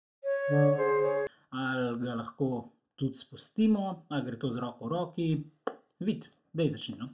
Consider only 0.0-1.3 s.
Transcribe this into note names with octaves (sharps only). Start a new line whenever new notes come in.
C#5
D3
G#4 C5
C#5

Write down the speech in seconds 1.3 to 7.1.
ali ga lahko tudi spustimo, ali gre to z roko v roki. Vid, da je začnimo.